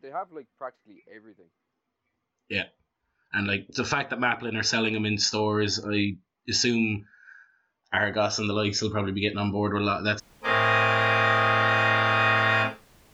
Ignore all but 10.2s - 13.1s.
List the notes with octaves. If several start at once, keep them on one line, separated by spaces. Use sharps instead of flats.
A2 C4 G#4 A#4 D#5 D6